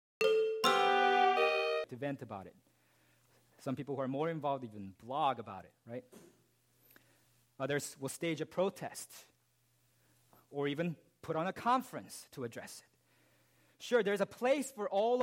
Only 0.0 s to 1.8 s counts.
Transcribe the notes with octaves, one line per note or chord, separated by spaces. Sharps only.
A4 C5
B3 G4 C5 C6 E6 F6
F#5
A#4 D#5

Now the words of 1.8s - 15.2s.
to vent about it. Some people who are more involved even blog about it, right? Others will stage a protest or even put on a conference to address it. Sure, there's a place for all